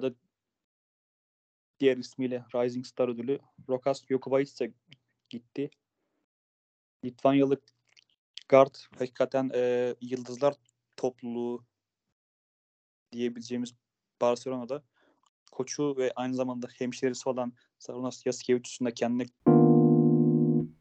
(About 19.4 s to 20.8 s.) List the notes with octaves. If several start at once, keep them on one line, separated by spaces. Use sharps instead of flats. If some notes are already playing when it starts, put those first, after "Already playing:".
D#3 A#3 B3 D4 F4